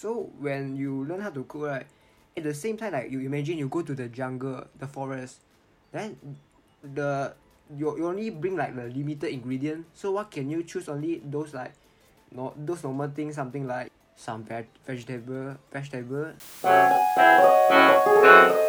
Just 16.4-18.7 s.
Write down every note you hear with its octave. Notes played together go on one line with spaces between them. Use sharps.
C3 F#3 A3 C#4 F#5
G#5
E3 C4 E4 G#4 F#5
C#5
D#5
A2 F#3 C#4 F#4 D#5
C#5
G#4
A4
F#2 E3 C4 F#4 C5
D#5